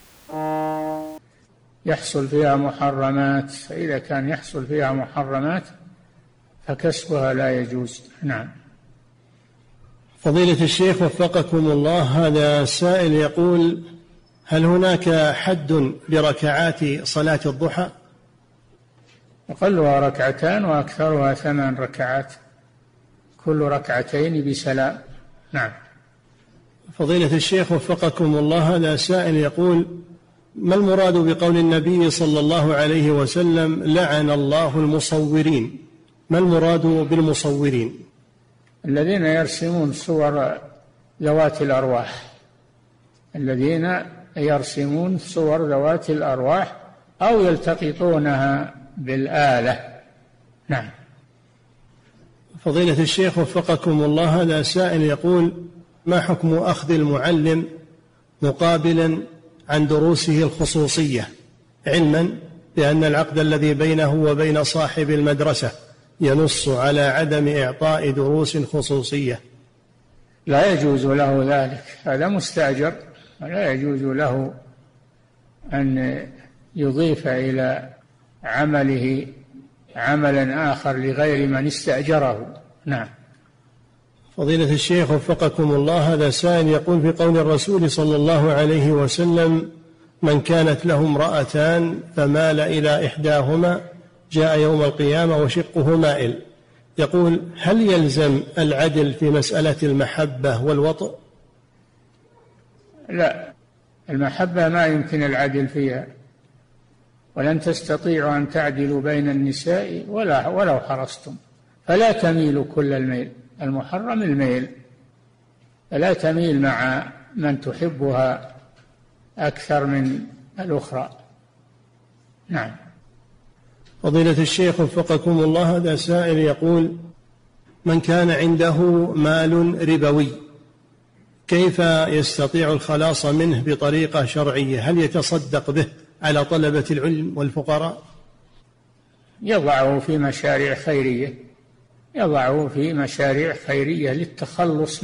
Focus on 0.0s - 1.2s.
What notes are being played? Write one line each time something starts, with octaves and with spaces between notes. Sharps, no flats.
D#3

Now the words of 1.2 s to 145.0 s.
يحصل فيها محرمات فإذا كان يحصل فيها محرمات فكسبها لا يجوز. نعم. فضيلة الشيخ وفقكم الله هذا سائل يقول هل هناك حد لركعات صلاة الضحى؟ أقلها ركعتان وأكثرها ثمان ركعات. كل ركعتين بسلام. نعم. فضيلة الشيخ وفقكم الله هذا سائل يقول ما المراد بقول النبي صلى الله عليه وسلم لعن الله المصورين ما المراد بالمصورين؟ الذين يرسمون صور ذوات الأرواح. الذين يرسمون صور ذوات الأرواح أو يلتقطونها بالآلة. نعم. فضيلة الشيخ وفقكم الله هذا سائل يقول ما حكم أخذ المعلم مقابلا عن دروسه الخصوصية؟ علما بأن العقد الذي بينه وبين صاحب المدرسة ينص على عدم إعطاء دروس خصوصية. لا يجوز له ذلك. هذا مستأجر. ولا يجوز له أن يضيف إلى عمله عملا آخر لغير من استأجره. نعم. فضيلة الشيخ وفقكم الله هذا سائل يقول في قول الرسول صلى الله عليه وسلم من كانت له امرأتان فمال إلى إحداهما جاء يوم القيامة وشقه مائل. يقول هل يلزم العدل في مسألة المحبة والوطء؟ لا المحبة ما يمكن العدل فيها ولن تستطيعوا أن تعدلوا بين النساء ولا ولو حرصتم. فلا تميلوا كل الميل المحرم الميل. فلا تميل مع من تحبها أكثر من الأخرى. نعم. فضيلة الشيخ وفقكم الله هذا سائل يقول من كان عنده مال ربوي كيف يستطيع الخلاص منه بطريقة شرعية؟ هل يتصدق به على طلبة العلم والفقراء؟ يضعه في مشاريع خيرية. يضعه في مشاريع خيرية للتخلص